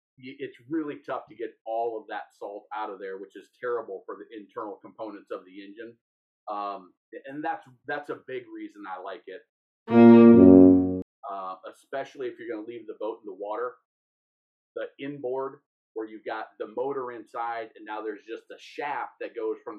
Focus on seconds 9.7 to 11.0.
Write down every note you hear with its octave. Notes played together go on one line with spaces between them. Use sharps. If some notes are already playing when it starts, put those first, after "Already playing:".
A#2 A#3
F#2